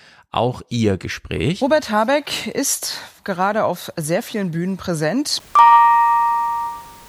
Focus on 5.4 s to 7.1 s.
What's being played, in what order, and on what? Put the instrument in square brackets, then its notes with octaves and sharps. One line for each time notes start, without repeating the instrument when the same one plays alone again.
[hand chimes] A#5 D6